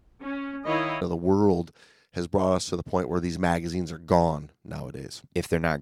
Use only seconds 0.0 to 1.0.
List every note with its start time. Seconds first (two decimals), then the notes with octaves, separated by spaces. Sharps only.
0.22 C#4
0.66 D#3 E4 C#5 D#5 F5 B5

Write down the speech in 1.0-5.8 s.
of the world has brought us to the point where these magazines are gone nowadays. If they're not